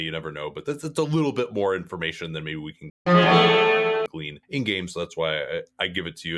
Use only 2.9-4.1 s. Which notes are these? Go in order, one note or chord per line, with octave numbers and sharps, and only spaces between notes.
F3
G#3
E2
A3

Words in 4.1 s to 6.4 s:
glean in game. So that's why I, I give it to you.